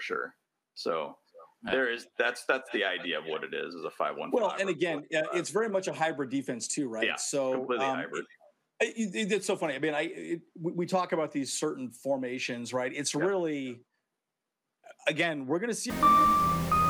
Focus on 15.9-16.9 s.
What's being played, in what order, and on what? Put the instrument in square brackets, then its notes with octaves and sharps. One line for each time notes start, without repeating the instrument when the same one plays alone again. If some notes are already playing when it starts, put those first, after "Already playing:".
Already playing: [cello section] F3 A3 C4 D#4
[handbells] D6
[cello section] E2 C3 E3 G3
[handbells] D#6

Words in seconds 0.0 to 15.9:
sure. So. There is that's that's the idea of what it is is a five one. Well, and again, uh, it's very much a hybrid defense too, right? Yeah, so completely um, hybrid. it- it- it's so funny. I mean, I it, we talk about these certain formations, right? It's Yeah. really, again, we're going to see